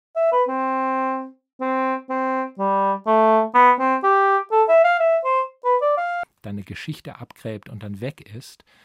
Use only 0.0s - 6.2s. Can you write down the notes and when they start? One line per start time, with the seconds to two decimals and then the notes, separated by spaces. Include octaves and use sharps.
0.16 E5
0.32 B4
0.48 C4
1.61 C4
2.10 C4
2.58 G3
3.07 A3
3.54 B3
3.79 C4
4.03 G4
4.52 A4
4.69 E5
4.84 F5
5.00 E5
5.24 C5
5.65 B4
5.82 D5
5.97 F5